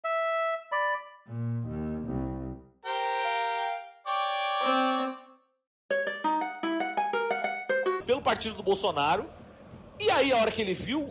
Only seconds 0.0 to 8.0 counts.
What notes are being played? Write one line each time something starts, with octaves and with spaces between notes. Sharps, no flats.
E5
D5 B5
A#2
D#2
C2
G4 A#4 C5 G5
F5
C#5 D5 G5 D6
C4
C#5
D5
D#4
F#5
E4
F#5
G#5
A#4
F#5
F#5
C5
F#4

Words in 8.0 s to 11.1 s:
pelo partido do Bolsonaro. E aí, a hora que ele viu